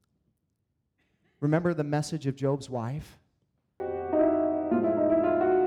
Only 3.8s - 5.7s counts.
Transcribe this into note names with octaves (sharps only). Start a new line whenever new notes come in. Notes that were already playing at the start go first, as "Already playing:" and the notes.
Already playing: F2 F#4 G4
D#4
E4
A2 F3 G#3 F4
E4
D#4
E4
F4
F#4